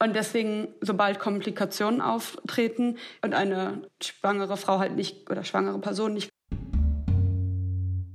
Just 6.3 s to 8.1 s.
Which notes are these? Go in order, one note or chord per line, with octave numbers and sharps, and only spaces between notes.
C#4
D2
F#2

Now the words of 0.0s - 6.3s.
Und deswegen, sobald Komplikationen auftreten und eine schwangere Frau halt nicht oder schwangere Person nicht